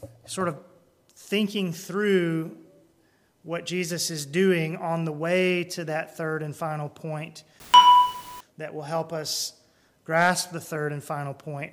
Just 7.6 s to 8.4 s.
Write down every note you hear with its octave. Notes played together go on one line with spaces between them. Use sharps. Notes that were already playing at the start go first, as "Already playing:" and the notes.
B5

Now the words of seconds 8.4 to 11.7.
that will help us grasp the third and final point.